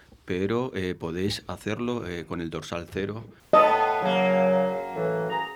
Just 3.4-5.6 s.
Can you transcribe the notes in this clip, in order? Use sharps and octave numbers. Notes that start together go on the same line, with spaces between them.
A2 B3 A4 D#5
F#2 A#2 C#3 F#3 A#3
A2 E3
G#4 A#5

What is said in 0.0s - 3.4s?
pero podéis hacerlo con el dorsal cero